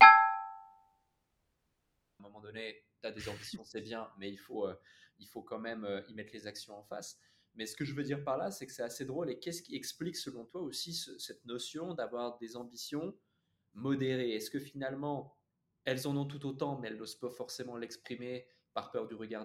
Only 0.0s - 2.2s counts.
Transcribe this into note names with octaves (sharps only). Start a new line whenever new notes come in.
G5 A5 E6 G#6